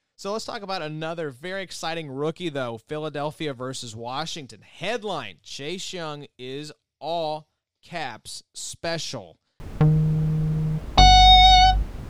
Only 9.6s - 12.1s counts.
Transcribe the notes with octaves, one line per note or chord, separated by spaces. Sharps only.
D#3
G1 F#5